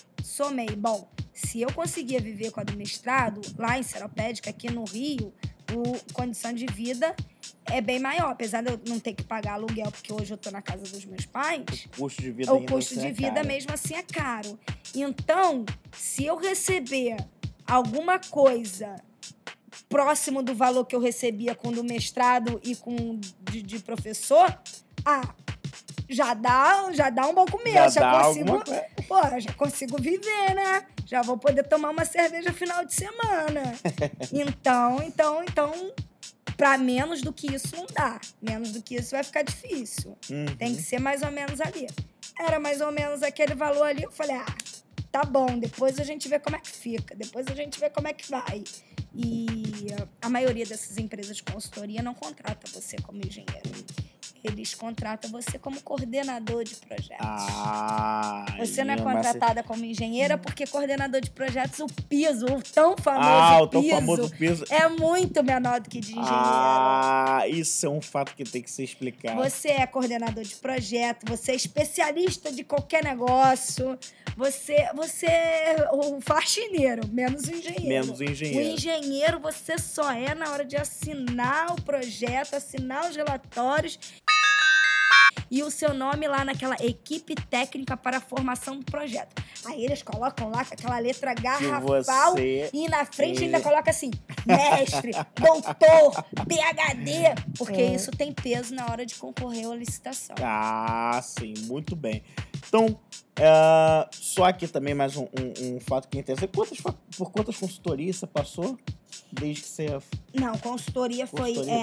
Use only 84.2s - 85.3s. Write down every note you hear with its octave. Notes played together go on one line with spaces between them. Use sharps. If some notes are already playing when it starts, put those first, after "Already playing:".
D#6 A6 A#6 C#7 E7
G#6
G6 A6
C7
C#6 F6 F#6 G#6 A#6 D7